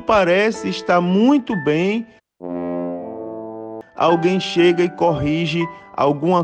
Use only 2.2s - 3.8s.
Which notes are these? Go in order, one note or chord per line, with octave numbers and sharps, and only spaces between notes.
F2
A2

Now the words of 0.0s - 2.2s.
parece estar muito bem,